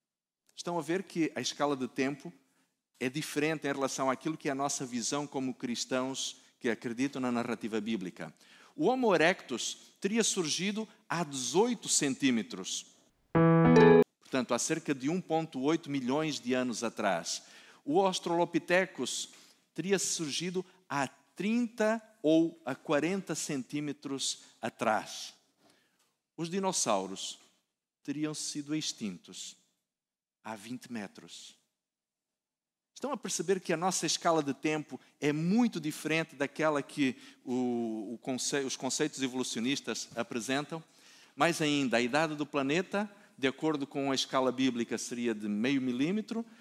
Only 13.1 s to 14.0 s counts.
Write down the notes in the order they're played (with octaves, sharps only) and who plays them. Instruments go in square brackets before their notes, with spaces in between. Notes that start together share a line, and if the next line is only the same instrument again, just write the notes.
[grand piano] E3
B3
[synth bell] A4
G#4